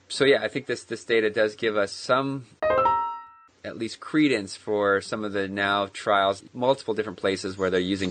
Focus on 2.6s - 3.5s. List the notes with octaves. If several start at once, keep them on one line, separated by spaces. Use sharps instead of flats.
D#5
C5
E6
A#5